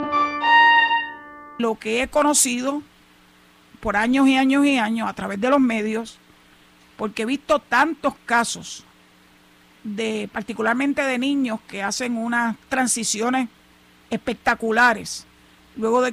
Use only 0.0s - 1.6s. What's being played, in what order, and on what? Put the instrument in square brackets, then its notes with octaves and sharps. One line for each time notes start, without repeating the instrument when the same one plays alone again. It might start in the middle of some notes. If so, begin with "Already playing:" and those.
Already playing: [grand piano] D4
[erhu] D6
A#5